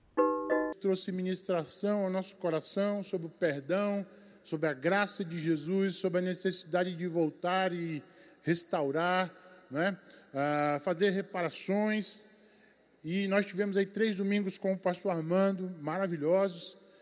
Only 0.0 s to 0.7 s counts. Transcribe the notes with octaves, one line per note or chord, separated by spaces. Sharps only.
D#4 G4 B4
D#4 F#4 B4 D#5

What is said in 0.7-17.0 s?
trouxe ministração ao nosso coração sobre o perdão, sobre a graça de Jesus, sobre a necessidade de voltar e restaurar, né? Ah, fazer reparações. E nós tivemos aí três domingos com o pastor Armando, maravilhosos.